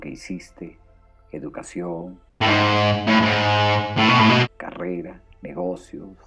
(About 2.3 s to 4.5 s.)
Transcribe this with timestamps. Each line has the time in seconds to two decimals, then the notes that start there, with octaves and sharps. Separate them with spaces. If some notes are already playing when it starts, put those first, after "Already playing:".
2.41 A2
2.47 G#2
3.07 A2
3.22 G#2
3.97 A2
4.08 B2
4.19 A2
4.30 B2